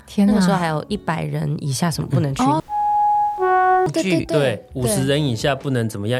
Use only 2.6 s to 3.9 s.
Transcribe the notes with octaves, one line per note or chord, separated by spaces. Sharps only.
G#5
F#4